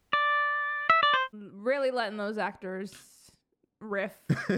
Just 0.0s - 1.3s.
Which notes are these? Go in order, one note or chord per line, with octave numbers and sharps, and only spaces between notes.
D5
E5
D5
C5